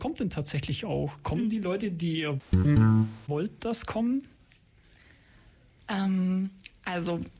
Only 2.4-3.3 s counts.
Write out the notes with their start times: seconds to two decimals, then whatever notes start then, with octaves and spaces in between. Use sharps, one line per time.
2.53 F#2
2.65 D3
2.76 A2